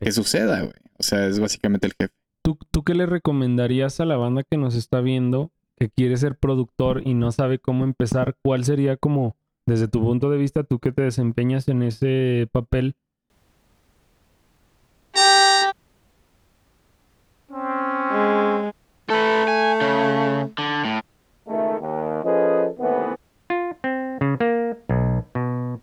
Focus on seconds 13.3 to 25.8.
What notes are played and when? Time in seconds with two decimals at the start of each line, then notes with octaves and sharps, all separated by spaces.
15.16 G4 A#5
17.50 C4 C#4
18.11 G#3
19.10 A3 A4 B4
19.48 G#5
19.81 C#3
20.58 D3
20.85 A2
21.47 C#2 D#3 G#3 A3
21.80 D#2
22.23 F3 C#4 G#4 A4 B4 D#5
22.79 D#2 A2 C3 E3 B3
23.50 F4
23.84 C4
24.21 C#3
24.40 A#3
24.89 B1
25.35 B2